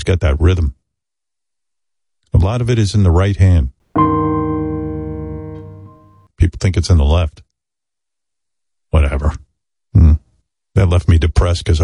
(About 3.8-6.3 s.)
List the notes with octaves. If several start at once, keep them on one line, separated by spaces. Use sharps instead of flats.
D2 G2 D#3 C6